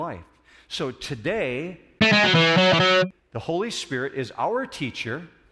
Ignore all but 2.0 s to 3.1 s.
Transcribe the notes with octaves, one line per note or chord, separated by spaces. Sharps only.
A3
G#3
F#3
E3
F#3
E3
F#3